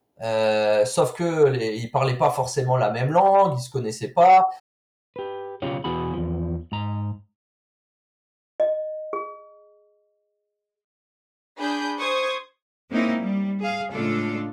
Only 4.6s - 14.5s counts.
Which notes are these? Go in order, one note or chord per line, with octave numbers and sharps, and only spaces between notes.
G4 B4
B1 C#3 C#4 F4 G4 C#5
E2 B2 E3 F#4 G#4 B5
E2 F3
G#2 A#5
D#5
G#4
D4 G#4 B5 G6
C5 C#6 D#6 G#6
G#3 A#3 C4 C#4 D#4 E4
G3
G#4 F5
A2 C#3 G#3 D4 F4 A4